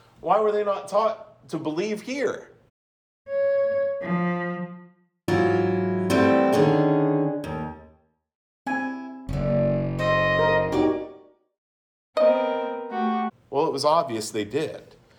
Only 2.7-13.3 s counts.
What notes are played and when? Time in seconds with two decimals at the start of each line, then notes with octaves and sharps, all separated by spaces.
3.29 C#5
4.02 F3
5.28 G#2 E3 F#3 E4 F4
6.10 E3 G3 A3 B3 C4 E4
6.52 D3 D#3 C#4 G#4
7.44 D#2
8.67 C4 E4 G#5
9.29 F#1 D3 C#4
9.99 A4 C5 D#5
10.39 A#4
10.72 A#3 C#4 D#4 F#4 G4 D5
12.17 B3 C4 A#4 D#5
12.90 A3 F#4 G4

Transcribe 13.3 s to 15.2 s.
Well, it was obvious they did.